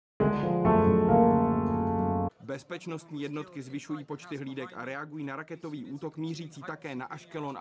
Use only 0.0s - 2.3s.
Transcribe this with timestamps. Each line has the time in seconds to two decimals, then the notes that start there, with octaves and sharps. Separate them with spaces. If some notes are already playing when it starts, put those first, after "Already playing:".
0.20 D3 G#3 G#4
0.43 F3
0.64 F#2 A3 A4
0.86 F#2
1.08 D3 A#3 A#4
1.31 D3
1.52 F#2
1.74 F#2
1.97 F#2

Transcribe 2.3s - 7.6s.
Bezpečnostní jednotky zvyšují počty hlídek a reagují na raketový útok mířící také na Ashkelon a